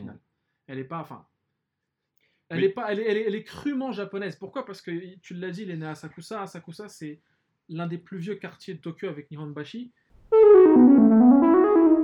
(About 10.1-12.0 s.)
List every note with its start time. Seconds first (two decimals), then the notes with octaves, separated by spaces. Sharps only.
10.32 A4
10.43 G#4
10.54 F#4
10.66 D#4
10.76 B3
10.87 C#4
10.98 A3
11.10 A3
11.20 B3
11.31 C#4
11.42 E4
11.54 F#4
11.64 G#4
11.76 E4
11.86 D#4